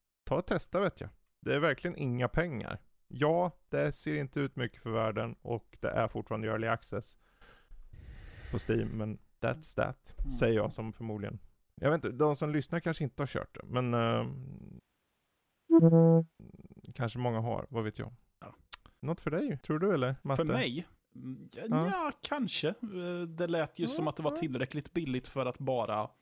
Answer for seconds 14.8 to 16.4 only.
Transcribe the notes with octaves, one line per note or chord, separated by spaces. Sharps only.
E4
E3
E3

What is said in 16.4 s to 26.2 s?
kanske många har, vad vet jag. Ja. Något för dig, tror du eller Matte? För mig? Mm, Ja, Ja. ja, kanske. Eh, Det lät ju som att det var tillräckligt billigt för att bara